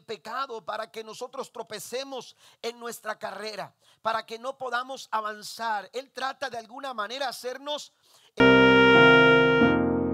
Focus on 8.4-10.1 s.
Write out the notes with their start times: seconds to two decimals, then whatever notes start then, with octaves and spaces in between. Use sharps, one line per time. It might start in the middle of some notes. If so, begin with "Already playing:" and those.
Already playing: C2 C3 G3 C4 A#4
8.94 C2 C3 D#3 C4 F4
9.61 F2 C3 F3 A#3 D#4